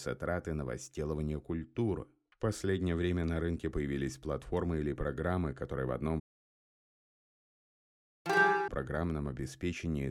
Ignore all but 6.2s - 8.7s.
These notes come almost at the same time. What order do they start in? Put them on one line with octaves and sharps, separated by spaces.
F3 G4 G#4 G3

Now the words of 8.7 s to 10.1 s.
программном обеспечении